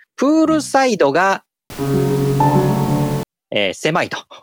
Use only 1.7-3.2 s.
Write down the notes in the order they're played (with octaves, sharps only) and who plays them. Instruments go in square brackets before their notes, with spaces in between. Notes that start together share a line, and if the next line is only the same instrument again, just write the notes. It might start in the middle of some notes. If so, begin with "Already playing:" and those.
[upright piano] C#3
F#3
C#3
C#3
D2 A5
F#3
A3
D2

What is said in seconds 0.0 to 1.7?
プールサイドが、